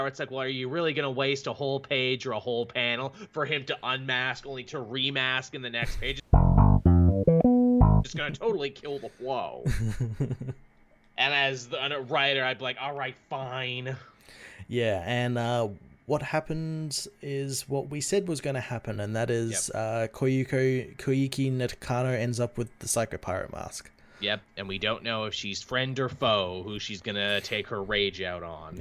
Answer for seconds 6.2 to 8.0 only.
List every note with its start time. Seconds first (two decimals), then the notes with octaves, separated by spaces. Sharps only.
6.33 F1
6.57 G1
6.85 F2
7.08 G2
7.27 E3
7.44 B3
7.80 G#1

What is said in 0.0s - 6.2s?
Where it's like, well, are you really going to waste a whole page or a whole panel for him to unmask, only to remask in the next page?